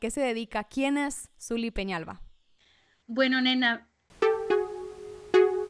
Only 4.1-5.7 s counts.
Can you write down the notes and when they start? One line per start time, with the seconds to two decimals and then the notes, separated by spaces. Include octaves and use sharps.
4.22 G4 A4
4.50 F#4 G#4
5.34 F#4 G#4